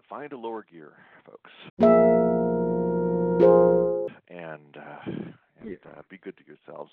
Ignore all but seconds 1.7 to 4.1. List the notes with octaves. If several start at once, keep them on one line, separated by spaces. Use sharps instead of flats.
B1 F3 A#3 G#4 A#4 E5
F4 G#4 C5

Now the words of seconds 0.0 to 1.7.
Find a lower gear, folks,